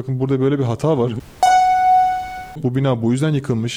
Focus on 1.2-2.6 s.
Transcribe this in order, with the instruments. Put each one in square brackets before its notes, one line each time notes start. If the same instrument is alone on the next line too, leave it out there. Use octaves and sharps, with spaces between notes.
[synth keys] F#5